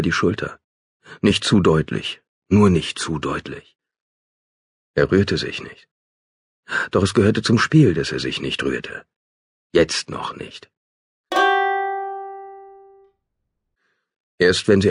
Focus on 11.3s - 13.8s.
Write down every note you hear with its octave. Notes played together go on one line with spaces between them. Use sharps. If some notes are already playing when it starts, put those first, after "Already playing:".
F#4 G4